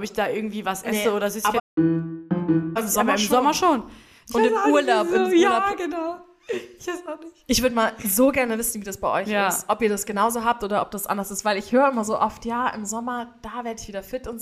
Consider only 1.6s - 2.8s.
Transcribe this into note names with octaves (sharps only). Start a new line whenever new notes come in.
E3
F3
E3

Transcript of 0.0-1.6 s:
ich da irgendwie was esse Nee, oder Süßigkeiten.